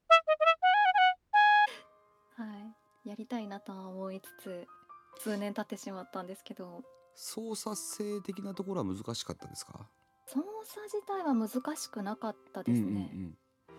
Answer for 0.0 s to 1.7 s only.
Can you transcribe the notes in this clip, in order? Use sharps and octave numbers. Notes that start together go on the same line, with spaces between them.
E5
D#5
D#5
E5
F#5
G#5
F#5
G#5
F#5
G#5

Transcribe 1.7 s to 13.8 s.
はい、やりたいなとは思いつつ数年経ってしまったんですけど操作性的なところは難しかったですか？操作自体は難しくなかったですね、うんうんうん。